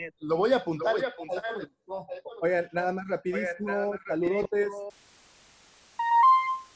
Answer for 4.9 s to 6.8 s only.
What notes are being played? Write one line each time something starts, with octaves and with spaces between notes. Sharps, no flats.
A#5
A#5
C6